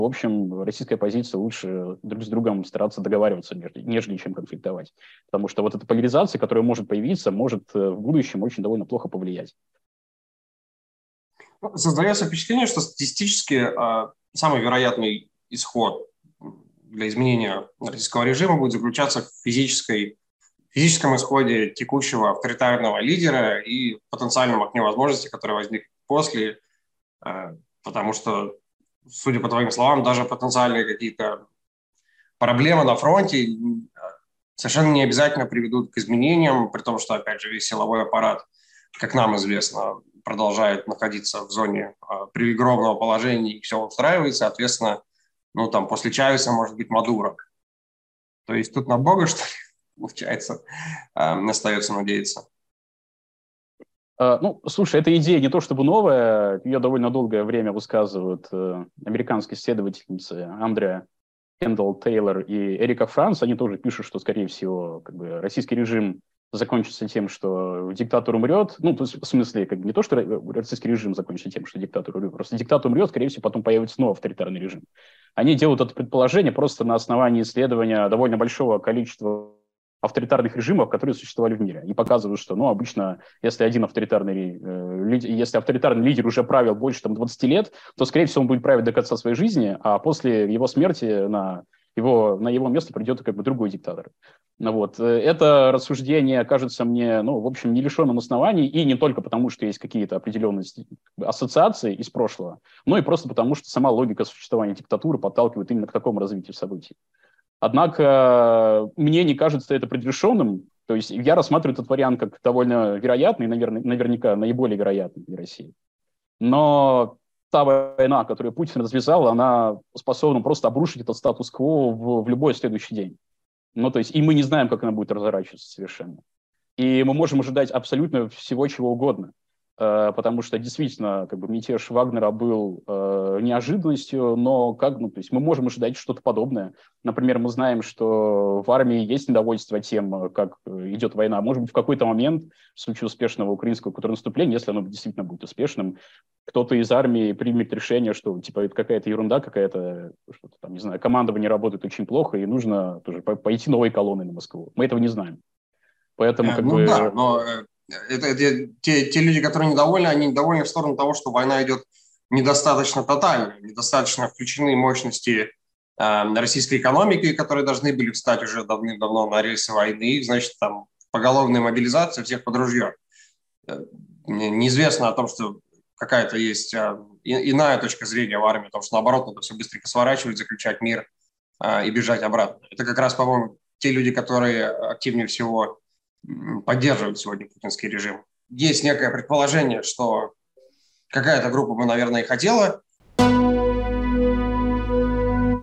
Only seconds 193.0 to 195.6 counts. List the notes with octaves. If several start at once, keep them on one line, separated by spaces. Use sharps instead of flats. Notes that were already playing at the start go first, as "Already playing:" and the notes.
G#1 B3 B4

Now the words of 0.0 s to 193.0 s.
общем, российская позиция лучше друг с другом стараться договариваться, нежели чем конфликтовать. Потому что вот эта поляризация, которая может появиться, может э, в будущем очень довольно плохо повлиять. Создается впечатление, что статистически э, самый вероятный исход для изменения российского режима будет заключаться в физической, физическом исходе текущего авторитарного лидера и потенциальном окне возможностей, который возник после, э, потому что, судя по твоим словам, даже потенциальные какие-то проблемы на фронте совершенно не обязательно приведут к изменениям, при том, что, опять же, весь силовой аппарат, как нам известно, продолжает находиться в зоне э, привилегированного положения и все устраивает, соответственно, ну, там, после Чавеса может быть Мадуро. То есть тут на Бога, что ли, получается, э, остается надеяться. А, ну, слушай, эта идея не то чтобы новая, ее довольно долгое время высказывают э, американские исследовательницы Андреа Кендалл Тейлор и Эрика Франц. Они тоже пишут, что, скорее всего, как бы, российский режим закончится тем, что диктатор умрет. Ну, в смысле, как не то, что российский режим закончится тем, что диктатор умрет, просто диктатор умрет, скорее всего, потом появится новый авторитарный режим. Они делают это предположение просто на основании исследования довольно большого количества авторитарных режимов, которые существовали в мире. И показывают, что, ну, обычно, если один авторитарный, э, если авторитарный лидер уже правил больше там, 20 лет, то, скорее всего, он будет править до конца своей жизни, а после его смерти на его, на его место придет как бы другой диктатор. Ну, вот. Э, это рассуждение кажется мне, ну, в общем, не лишенным оснований, и не только потому, что есть какие-то определенные ассоциации из прошлого, но и просто потому, что сама логика существования диктатуры подталкивает именно к такому развитию событий. Однако мне не кажется это предрешенным, то есть я рассматриваю этот вариант как довольно вероятный, наверное, наверняка наиболее вероятный для России. Но та война, которую Путин развязал, она способна просто обрушить этот статус-кво в, в любой следующий день. Ну, то есть, и мы не знаем, как она будет разворачиваться совершенно. И мы можем ожидать абсолютно всего, чего угодно. Э, потому что действительно как бы мятеж Вагнера был э, неожиданностью, но как, ну, то есть мы можем ожидать что-то подобное. Например, мы знаем, что в армии есть недовольство тем, как идет война. Может быть, в какой-то момент, в случае успешного украинского контрнаступления, если оно действительно будет успешным, кто-то из армии примет решение, что типа это какая-то ерунда, какая-то, что-то там, не знаю, командование работает очень плохо, и нужно тоже пойти новой колонной на Москву. Мы этого не знаем. Поэтому, э, как ну, бы... Да, но это, это те, те люди, которые недовольны, они недовольны в сторону того, что война идет недостаточно тотально, недостаточно включены мощности э, российской экономики, которые должны были встать уже давным-давно на рельсы войны, значит, там поголовная мобилизация всех под ружье. Э, неизвестно о том, что какая-то есть э, иная точка зрения в армии, о том, что наоборот надо все быстренько сворачивать, заключать мир э, и бежать обратно. Это как раз, по-моему, те люди, которые активнее всего поддерживают сегодня путинский режим. Есть некое предположение, что какая-то группа бы, наверное, и хотела